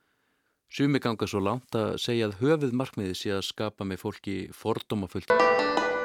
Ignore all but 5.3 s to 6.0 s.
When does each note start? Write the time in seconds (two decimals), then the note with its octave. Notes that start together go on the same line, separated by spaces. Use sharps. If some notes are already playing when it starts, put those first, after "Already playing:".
Already playing: A3 B4
5.40 G4
5.59 D4
5.77 B4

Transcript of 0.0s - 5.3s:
Sumi ganga svo langt að segja að höfuð markmiði sé að skapa með fólki fordómafullt